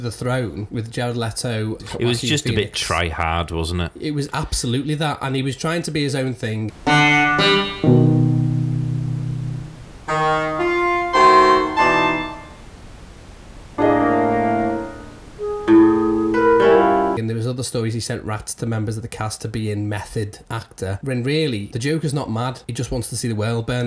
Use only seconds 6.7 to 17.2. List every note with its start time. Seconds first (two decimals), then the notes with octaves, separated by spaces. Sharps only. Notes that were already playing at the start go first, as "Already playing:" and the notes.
6.87 D3
7.38 G3
7.84 B2 D#3
10.08 D#3
10.59 F4
11.14 D#3 A3 F#4 C5 C6
11.77 B2 E3 D#4 D5 A5 C6
13.78 A2 A#3 D4 G#4 D#5
15.38 G#4
15.68 A2
16.34 A#4 B4
16.60 G3 C#4 E4
16.73 F4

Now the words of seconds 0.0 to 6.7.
the throne with Jared Leto, It was just a bit Phoenix. try hard, wasn't it? It was absolutely that, and he was trying to be his own thing.